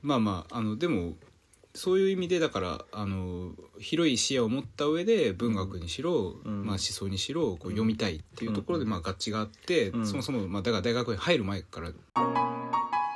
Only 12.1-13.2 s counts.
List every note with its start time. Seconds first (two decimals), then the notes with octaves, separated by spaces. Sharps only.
12.16 B2 A#5 C#6
12.19 A#3 C#4
12.35 G#5 B5
12.73 A#5 C#6
12.93 G#5 B5